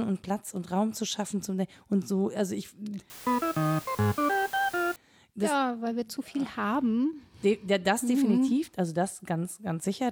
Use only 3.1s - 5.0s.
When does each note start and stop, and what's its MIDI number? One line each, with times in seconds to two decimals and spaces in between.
3.27 3.38 59
3.42 3.51 64
3.56 3.78 51
3.87 3.95 72
3.99 4.11 44
4.18 4.28 62
4.29 4.46 67
4.53 4.68 79
4.74 4.91 65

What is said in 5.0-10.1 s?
das, ja, weil wir zu viel haben. De, das Mhm. definitiv, also das ganz, ganz sicher,